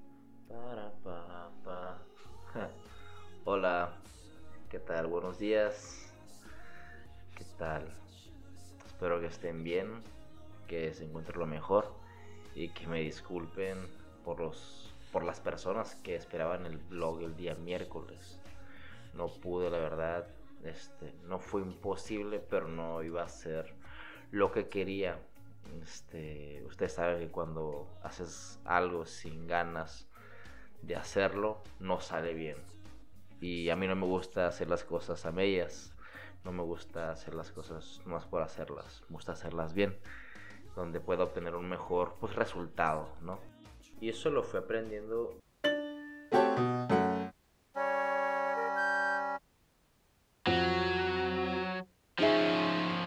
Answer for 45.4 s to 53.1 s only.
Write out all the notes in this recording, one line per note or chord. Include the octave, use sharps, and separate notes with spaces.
D4 A6 F#7
A3 C4 F#4 G4 C#5 A5
B2
F#2 A3 F#5
G3 C#4 C#5
A#4
G6
F2 F#3
F3 C#4 D#4 G#4 E5